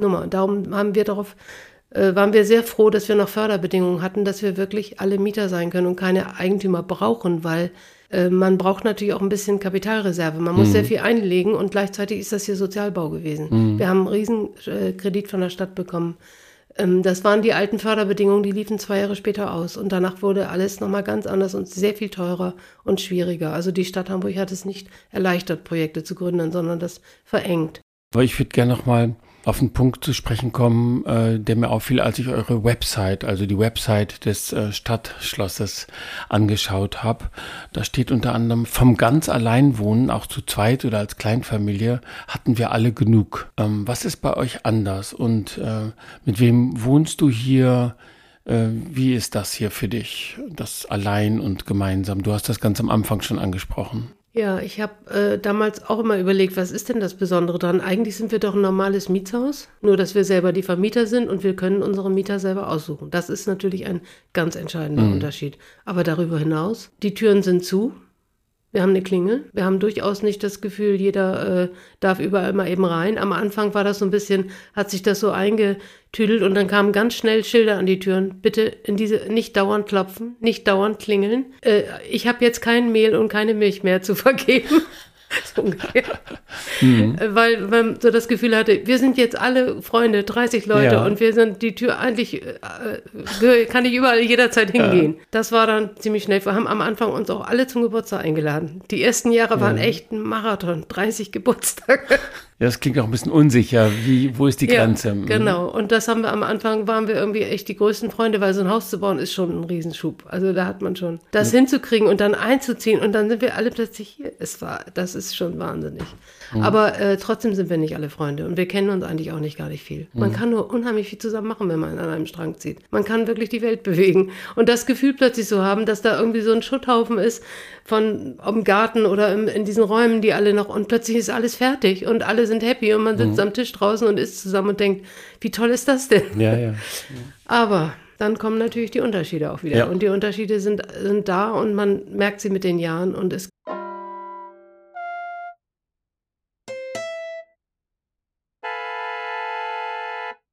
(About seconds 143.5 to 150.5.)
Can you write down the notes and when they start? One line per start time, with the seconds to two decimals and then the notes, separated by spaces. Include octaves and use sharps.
143.67 G3 F4 D#5 B5
144.95 F5
146.68 C5
146.95 E5
148.64 A4 B4 F5 G#5 A5 B5